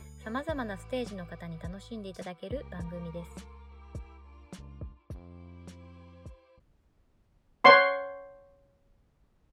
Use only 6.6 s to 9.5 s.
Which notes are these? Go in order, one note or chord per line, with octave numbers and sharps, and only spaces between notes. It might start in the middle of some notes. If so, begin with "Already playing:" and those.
C#5 F#5 C6 C#6